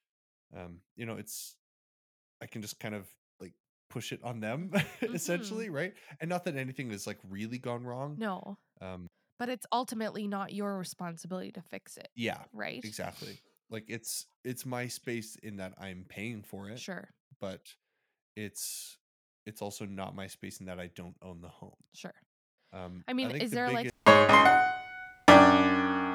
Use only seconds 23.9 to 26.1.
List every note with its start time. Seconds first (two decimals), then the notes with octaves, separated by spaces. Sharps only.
24.07 G#2 C#5
24.29 C#2 C6
24.45 F#5
25.28 F#2 D4 D5 G5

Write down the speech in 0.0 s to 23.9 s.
um, you know, it's, I can just kind of push it on them essentially, right? And not that anything has like really gone wrong. No, Um, but it's ultimately not your responsibility to fix it, yeah, right? exactly. Like it's, it's my space in that I'm paying for it, Sure. but it's, it's also not my space in that I don't own the home. Sure. Um, I mean, think is the there like